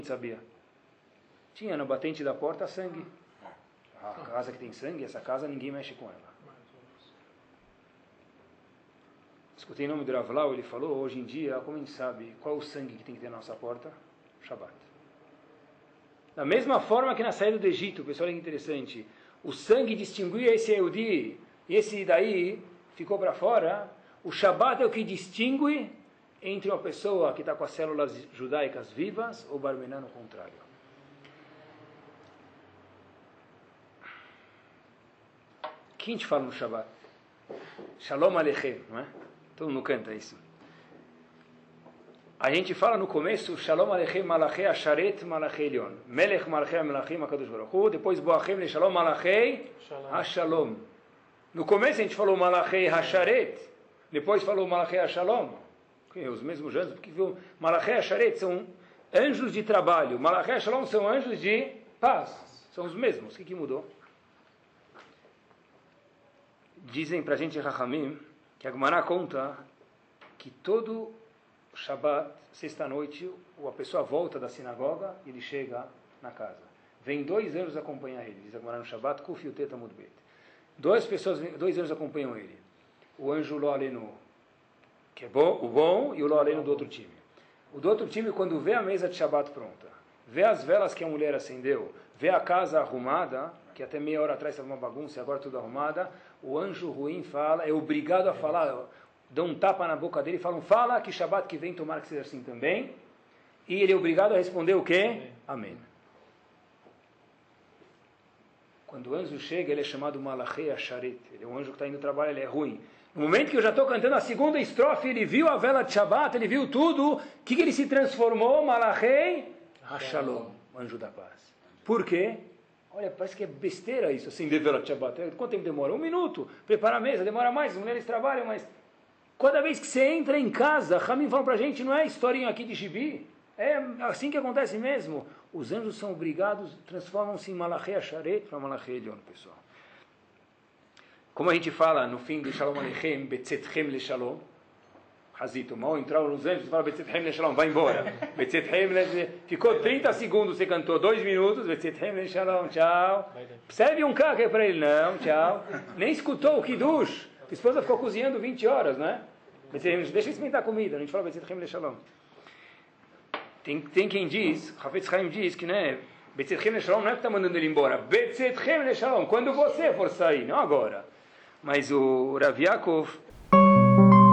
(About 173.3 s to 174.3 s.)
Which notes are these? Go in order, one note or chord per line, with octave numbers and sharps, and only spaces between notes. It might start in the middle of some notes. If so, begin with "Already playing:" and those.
G3 C#5 C#6
B2
G3
C6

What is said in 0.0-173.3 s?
gente sabia? Tinha na batente da porta sangue. A casa que tem sangue, essa casa ninguém mexe com ela. Escutei o nome do Ravlau, ele falou, hoje em dia, como a gente sabe qual o sangue que tem que ter na nossa porta? Shabbat. Da mesma forma que na saída do Egito, pessoal, é interessante, o sangue distinguia esse Eudi e esse daí ficou para fora, o Shabat é o que distingue entre uma pessoa que está com as células judaicas vivas ou barmenã no contrário. O que a gente fala no Shabat? Shalom Aleichem, não é? Todo mundo canta isso. A gente fala no começo, Shalom Aleichem Malachei Asharet Malachei Elion. Melech Malachei Melachim Akadosh Baruch. Depois Boachem Shalom Malachei Hashalom. No começo a gente falou Malachei Hasharet. Depois falou Malachei Hashalom. Os mesmos anjos, porque viu, Malachei Hasharet são anjos de trabalho. Malachei Hashalom são anjos de paz. São os mesmos. O que, que mudou? Dizem para a gente, Rahamim, que a Gemara conta que todo Shabbat, sexta-noite, a pessoa volta da sinagoga e ele chega na casa. Vem dois anjos acompanhar ele, diz agora no Shabbat, Kuf e Teta Mudbet. Duas pessoas, dois anjos acompanham ele. O anjo Lo Aleno, que é bom, o bom, e o Lo Aleno do outro time. O do outro time, quando vê a mesa de Shabbat pronta, vê as velas que a mulher acendeu, vê a casa arrumada, que até meia hora atrás estava uma bagunça e agora tudo arrumada, o anjo ruim fala, é obrigado a falar, dão um tapa na boca dele e falam, fala que Shabbat que vem, tomara que seja assim também. E ele é obrigado a responder o quê? Amém. Amém. Quando o anjo chega, ele é chamado Malachei Asharet. Ele é um anjo que está indo trabalhar, ele é ruim. No momento que eu já estou cantando a segunda estrofe, ele viu a vela de Shabbat, ele viu tudo. O que, que ele se transformou? Malachei Hashalom, anjo da paz. Por quê? Olha, parece que é besteira isso, acender vela de Shabbat. Quanto tempo demora? Um minuto. Preparar a mesa, demora mais. As mulheres trabalham, mas Cada vez que você entra em casa, Ramin fala para a gente, não é historinha aqui de gibi. É assim que acontece mesmo. Os anjos são obrigados, transformam-se em Malachei Asharet para Malachei Elion, pessoal. Como a gente fala no fim do Shalom Aleichem, Betzetchem Le Shalom, Hazito, mal entraram os anjos e fala Betzetchem Le Shalom, vai embora. Betzetchem Le Ficou 30 segundos, você cantou 2 minutos, Betzetchem Le Shalom, tchau. Serve um café para ele, não, tchau. Nem escutou o Kiddush. A esposa ficou cozinhando 20 horas, né? Deixa experimentar comida, a gente fala Betzetchem Shalom. Tem, tem quem diz, Hafetz Haim diz que né, Betzetchem Shalom não é que está mandando ele embora, Betzetchem Shalom, quando você for sair, não agora. Mas o Rav Yaakov